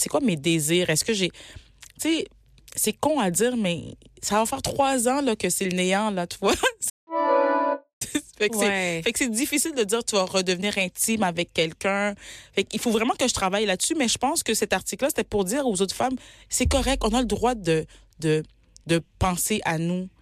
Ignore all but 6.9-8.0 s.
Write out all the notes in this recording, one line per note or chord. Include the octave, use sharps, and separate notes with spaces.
C#4 D4 E4 B4 D5